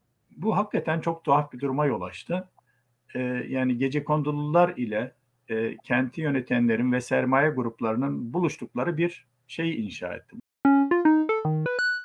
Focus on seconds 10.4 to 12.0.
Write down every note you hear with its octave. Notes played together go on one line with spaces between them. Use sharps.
C#4
F4
D#4
A4
D#3
B4
F#6